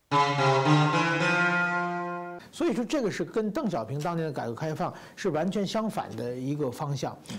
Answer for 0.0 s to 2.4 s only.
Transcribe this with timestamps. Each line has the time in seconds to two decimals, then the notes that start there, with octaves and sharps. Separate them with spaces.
0.11 C#3
0.38 C3
0.65 D3
0.93 E3
1.20 F3